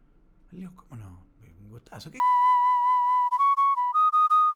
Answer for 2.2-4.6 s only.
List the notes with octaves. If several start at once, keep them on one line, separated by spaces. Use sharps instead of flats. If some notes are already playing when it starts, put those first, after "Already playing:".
Already playing: B5
B5
C#6
C#6
B5
D#6
D#6
D#6